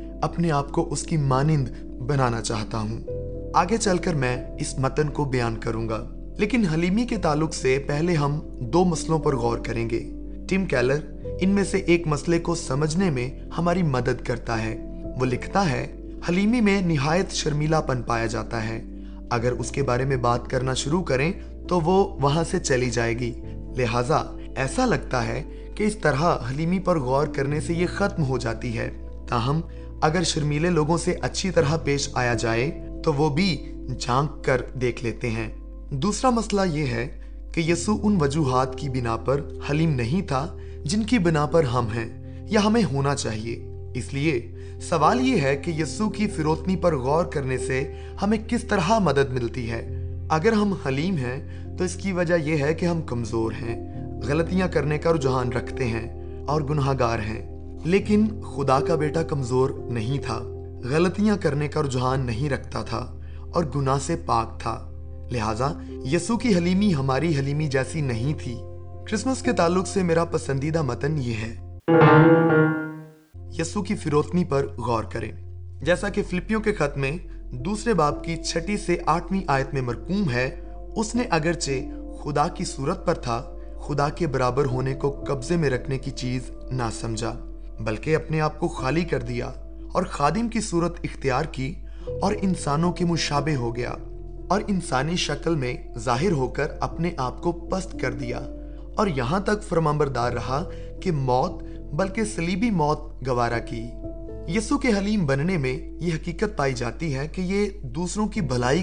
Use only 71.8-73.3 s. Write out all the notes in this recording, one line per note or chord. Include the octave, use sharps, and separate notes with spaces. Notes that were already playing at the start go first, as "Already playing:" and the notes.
E3
D#3
D3
D#3
E3
E3
D#3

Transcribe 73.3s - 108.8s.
یسو کی فروتنی پر غور کریں۔ جیسا کہ فلپیوں کے خط میں دوسرے باپ کی چھٹی سے آٹھویں آیت میں مرکوم ہے، اس نے اگرچہ خدا کی صورت پر تھا، خدا کے برابر ہونے کو قبضے میں رکھنے کی چیز نہ سمجھا، بلکہ اپنے آپ کو خالی کر دیا اور خادم کی صورت اختیار کی اور انسانوں کے مشابہ ہو گیا۔ اور انسانی شکل میں ظاہر ہو کر اپنے آپ کو پست کر دیا اور یہاں تک فرمانبردار رہا کہ موت بلکہ سلیبی موت گوارا کی۔ یسو کے حلیم بننے میں یہ حقیقت پائی جاتی ہے کہ یہ دوسروں کی بھلائی